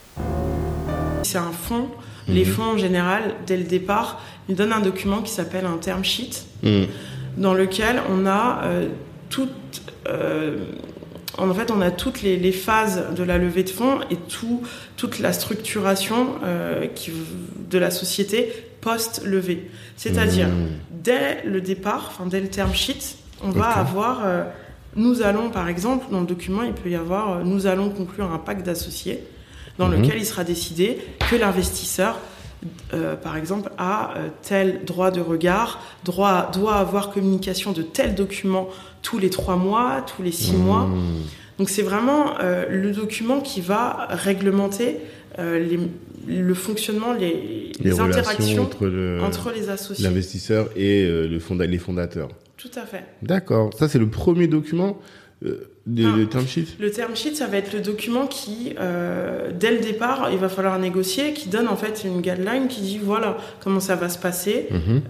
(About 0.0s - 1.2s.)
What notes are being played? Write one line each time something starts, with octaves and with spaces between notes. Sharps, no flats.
D#1 A1
D#1 D#4 D5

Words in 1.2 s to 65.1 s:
c'est un fonds, les Mhm. fonds en général, dès le départ, ils donnent un document qui s'appelle un term sheet. Hmm. dans lequel on a euh, toutes, euh, en fait, on a toutes les, les phases de la levée de fonds et tout, toute la structuration euh, qui, de la société post-levée. C'est-à-dire, dès le départ, enfin, dès le term sheet, on va avoir, nous allons, par exemple, dans le document, il peut y avoir, euh, nous allons conclure un pacte d'associés dans Mhm. lequel il sera décidé que l'investisseur euh, par exemple, a euh, tel droit de regard, droit, doit avoir communication de tel document tous les trois mois, tous les six mois. Hmm. Donc c'est vraiment euh, le document qui va réglementer les- le fonctionnement, les, les, les relations interactions entre le- entre les associés. l'investisseur et le fonda- les fondateurs. Tout à fait. D'accord. Ça, c'est le premier document euh, Ah. de term sheet Le term sheet, ça va être le document qui, euh, dès le départ, il va falloir négocier, qui donne en fait une guideline qui dit voilà comment ça va se passer, Mhm.